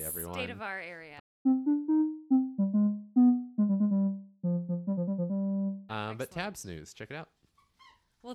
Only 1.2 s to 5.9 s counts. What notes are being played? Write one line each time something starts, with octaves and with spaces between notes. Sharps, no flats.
C4
D4
D#4
C4
G3
G#3
B3
G#3
G3
G#3
G3
F3
F3
G3
F3
G3
F3
G3